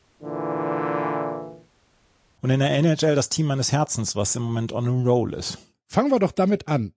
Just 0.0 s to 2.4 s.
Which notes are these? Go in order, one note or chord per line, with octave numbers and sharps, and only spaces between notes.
A#2 D3 E3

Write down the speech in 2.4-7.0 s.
Und in der NHL das Team meines Herzens, was im Moment on a roll ist. Fangen wir doch damit an.